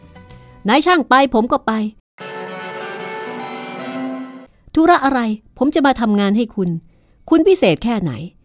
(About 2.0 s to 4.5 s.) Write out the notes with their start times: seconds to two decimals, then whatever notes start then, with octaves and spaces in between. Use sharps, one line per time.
2.20 F#3 A4
2.48 F#3
2.60 A4
2.74 F#3
2.80 G4
2.99 F#3 A4
3.26 B3
3.40 G5
3.52 F#3
3.79 C4 E5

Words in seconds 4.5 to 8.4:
ธุระอะไรผมจะมาทำงานให้คุณคุณพิเศษแค่ไหน